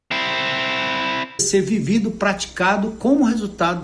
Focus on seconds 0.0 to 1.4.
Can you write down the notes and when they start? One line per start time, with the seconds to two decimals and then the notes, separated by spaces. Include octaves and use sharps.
0.11 C4 E4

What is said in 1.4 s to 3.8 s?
ser vivido, praticado como resultado